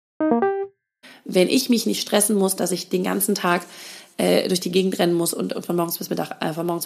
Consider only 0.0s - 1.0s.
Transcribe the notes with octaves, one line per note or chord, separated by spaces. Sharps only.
D#4
A#3
G4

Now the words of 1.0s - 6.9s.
wenn ich mich nicht stressen muss, dass ich den ganzen Tag äh, durch die Gegend rennen muss und, und von morgens bis Mittag, äh, von morgens